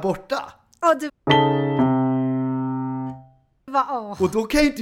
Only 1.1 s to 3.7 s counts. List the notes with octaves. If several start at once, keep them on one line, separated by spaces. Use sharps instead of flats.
C#3 D#4 A4 A5 B6 G7
C3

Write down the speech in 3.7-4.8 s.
bara åh. Och då kan inte